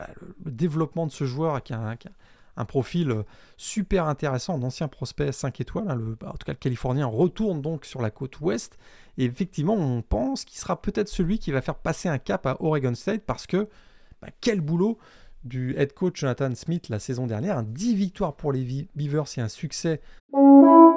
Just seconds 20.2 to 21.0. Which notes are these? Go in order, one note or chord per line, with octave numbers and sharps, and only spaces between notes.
C#4
E4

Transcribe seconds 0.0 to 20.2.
développement de ce joueur qui a, un, profil super intéressant, un ancien prospect 5 étoiles. Hein, le, en tout cas, le Californien retourne donc sur la côte ouest. Et effectivement, on pense qu'il sera peut-être celui qui va faire passer un cap à Oregon State parce que bah, quel boulot du head coach Jonathan Smith la saison dernière. 10 victoires pour les Beavers et un succès